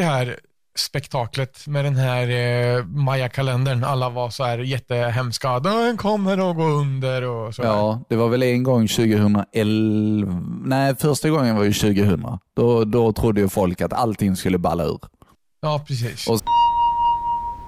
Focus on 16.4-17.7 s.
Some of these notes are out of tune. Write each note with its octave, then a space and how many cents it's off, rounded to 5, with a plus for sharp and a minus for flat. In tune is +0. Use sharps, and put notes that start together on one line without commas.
A#5 +20
A#5 +20